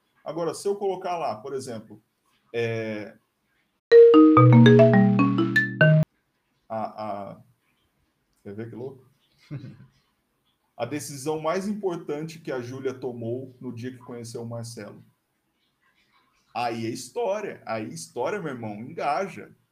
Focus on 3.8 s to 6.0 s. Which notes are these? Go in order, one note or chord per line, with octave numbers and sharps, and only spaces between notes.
A#4
D#4
B2
A#3
G#4
E5
G3
C#4
E4
A6
D#3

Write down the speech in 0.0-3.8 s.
Agora, se eu colocar lá, por exemplo, é,